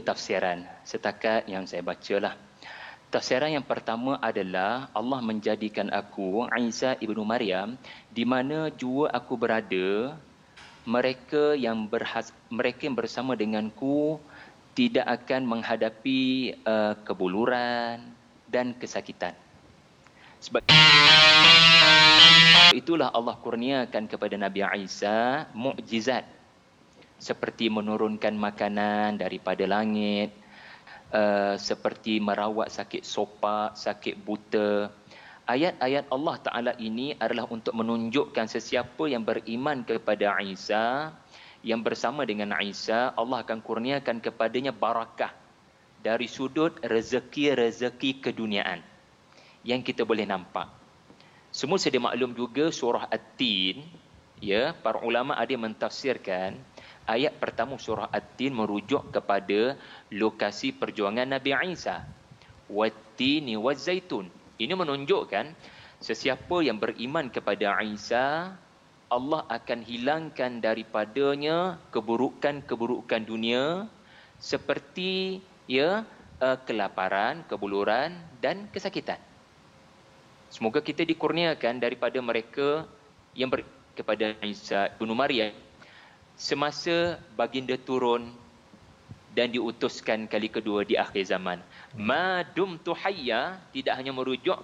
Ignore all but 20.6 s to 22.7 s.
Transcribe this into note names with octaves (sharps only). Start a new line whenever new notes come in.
D#3
D3
D#3
E3
D#3
E3
F3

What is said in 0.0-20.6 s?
tafsiran setakat yang saya bacalah. Tafsiran yang pertama adalah Allah menjadikan aku Isa ibnu Maryam di mana jua aku berada mereka yang berhas, mereka yang bersama denganku tidak akan menghadapi uh, kebuluran dan kesakitan. Sebab